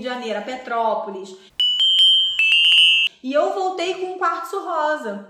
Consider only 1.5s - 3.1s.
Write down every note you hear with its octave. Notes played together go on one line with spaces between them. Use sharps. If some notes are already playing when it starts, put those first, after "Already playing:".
F#7
G7
G7
E7
F7
F#7
F7
F#7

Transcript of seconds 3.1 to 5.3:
E eu voltei com um quartzo rosa.